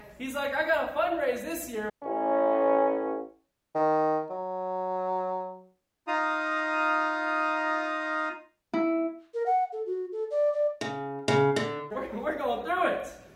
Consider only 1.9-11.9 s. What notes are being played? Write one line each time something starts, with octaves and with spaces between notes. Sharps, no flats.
A1 C#4
D#3
F#3
D#4 F4 F5 A#5 D#6
E4
A#4
F#5
A4
F#4
A4
D5
D5
C#3
C#3
D3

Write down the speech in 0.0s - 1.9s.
He's like, I got to fundraise this year.